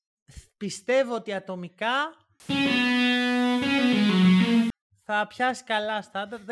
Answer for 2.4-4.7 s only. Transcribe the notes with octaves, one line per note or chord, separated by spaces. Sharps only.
C#4
B3
C#4
B3
G#3
F#3
F#3
A#3